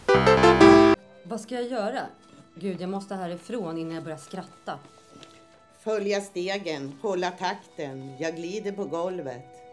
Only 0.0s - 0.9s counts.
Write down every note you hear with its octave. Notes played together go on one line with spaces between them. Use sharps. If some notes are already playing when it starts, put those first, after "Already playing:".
G4 B4
C2
A4 C5
C2
F4 A4
A2 E4 G4